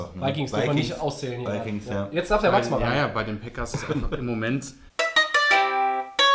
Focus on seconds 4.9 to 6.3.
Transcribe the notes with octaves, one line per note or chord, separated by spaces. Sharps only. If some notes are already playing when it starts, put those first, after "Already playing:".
E5
D#5
D5
C4 E4 G4
C#5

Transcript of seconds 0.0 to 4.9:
einfach. ne? Vikings wir nicht auszählen. hier. Vikings, ja. Jetzt darf der Max mal ja, ran. ja, bei den Packers ist einfach im Moment,